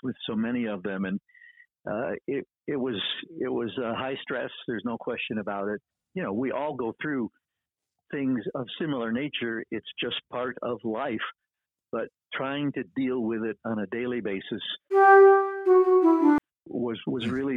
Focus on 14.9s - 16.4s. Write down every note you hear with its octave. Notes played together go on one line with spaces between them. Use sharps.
G4
F#4
F#4
E4
D4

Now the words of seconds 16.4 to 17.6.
was was really